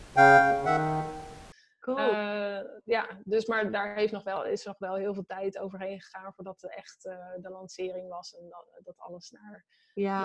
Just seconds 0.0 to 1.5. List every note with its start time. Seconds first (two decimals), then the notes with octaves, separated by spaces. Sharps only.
0.17 C#3 F5 G5
0.41 C#3
0.65 D#3 E5 F#5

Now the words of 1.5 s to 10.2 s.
Cool. Uh, ja, dus maar daar heeft nog wel, is nog wel heel veel tijd overheen gegaan voordat er echt uh, de lancering was en dat, dat alles naar, ja.